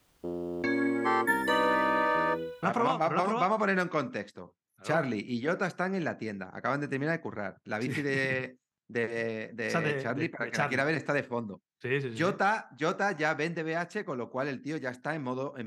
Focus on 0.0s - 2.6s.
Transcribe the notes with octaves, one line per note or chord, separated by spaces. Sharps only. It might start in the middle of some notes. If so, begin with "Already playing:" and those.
F2
A#2 C#4
G4 A4 C6
C2 A#4 A6
D#4 B4 D5
E2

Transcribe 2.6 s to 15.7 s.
¿La has claro, probado? va- ¿Pero la has vamos, probado? vamos a ponerlo en contexto. Claro. Charlie y Jota están en la tienda. Acaban de terminar de currar. La bici de, de, de Esa de- Charlie, de- para que la Charlie. quiera ver, está de fondo. Sí, sí. Jota, Jota ya vende BH, con lo cual el tío ya está en modo, en